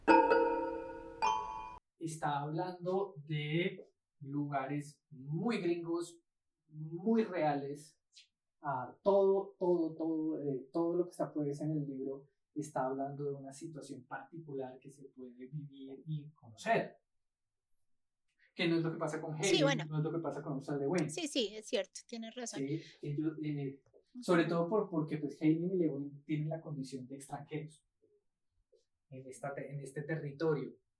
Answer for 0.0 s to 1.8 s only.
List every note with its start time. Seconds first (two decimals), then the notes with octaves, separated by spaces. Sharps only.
0.08 D4 E4 A#4 C5 A5 A#5
0.31 A#4 C5
1.22 A5 B5 C#6